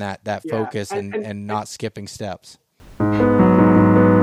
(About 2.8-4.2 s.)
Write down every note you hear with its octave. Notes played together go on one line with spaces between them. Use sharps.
G#2
B3
F#3
G#2
G#2
B3